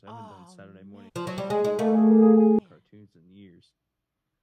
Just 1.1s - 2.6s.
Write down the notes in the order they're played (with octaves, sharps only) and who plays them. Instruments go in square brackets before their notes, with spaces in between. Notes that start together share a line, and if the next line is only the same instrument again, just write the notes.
[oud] F3
F#3
G3
[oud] G#3 [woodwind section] G#4
[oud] G#3 [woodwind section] D#4
[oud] A3 [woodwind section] A#3
[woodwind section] G#4
A#3
G#4
G#4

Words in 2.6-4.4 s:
man. cartoons in years.